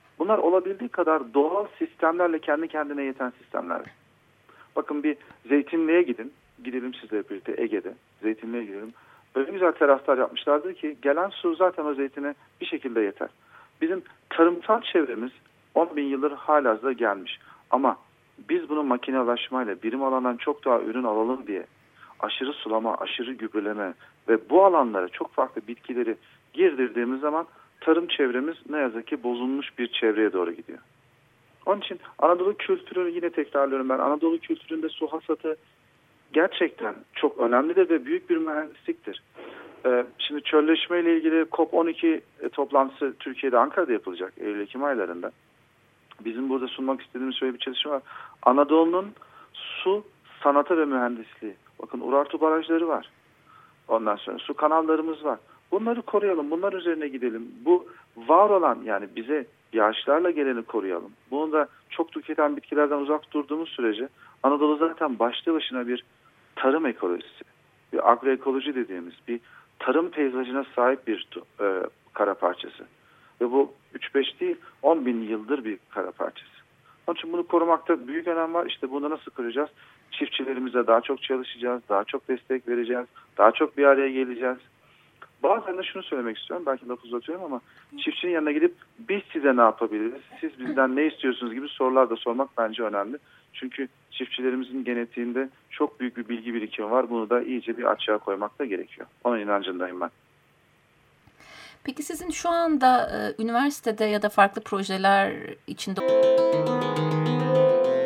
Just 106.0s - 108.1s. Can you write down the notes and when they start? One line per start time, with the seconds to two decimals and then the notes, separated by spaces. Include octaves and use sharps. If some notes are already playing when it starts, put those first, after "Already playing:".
Already playing: C4 E4
106.08 A3
106.23 A3
106.38 E4
106.52 D#3
106.66 B3
106.81 G#3
106.96 D#3
107.11 D#3
107.26 B3
107.40 C4
107.55 A3
107.69 F3
107.84 C3